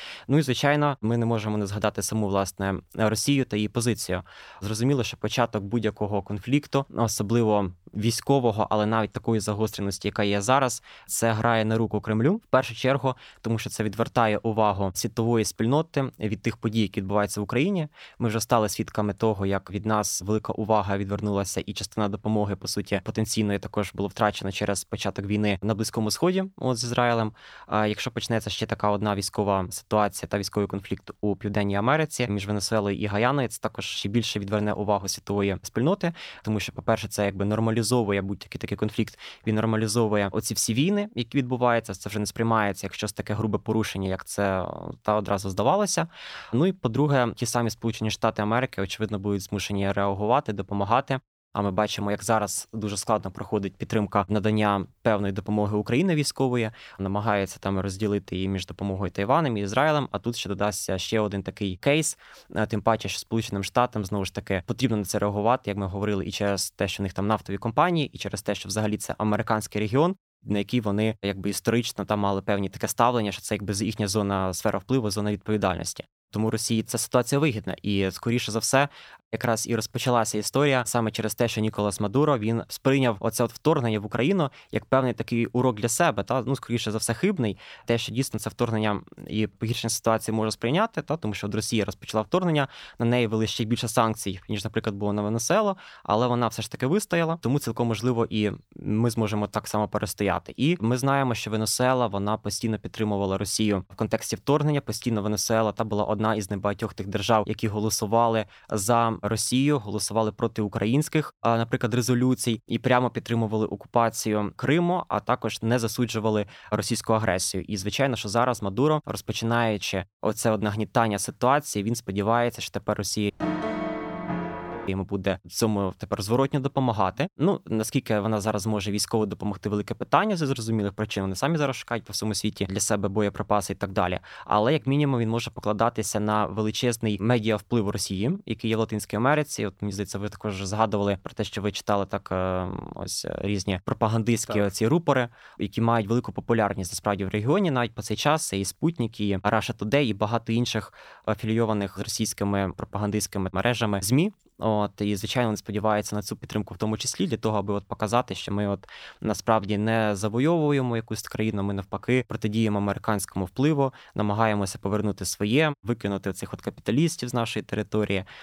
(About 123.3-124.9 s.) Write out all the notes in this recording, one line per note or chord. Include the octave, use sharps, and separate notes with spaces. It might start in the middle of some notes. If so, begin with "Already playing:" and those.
G2 D3 F3 A3 D#4
A3
F2 C#3 F3 G#3
A#3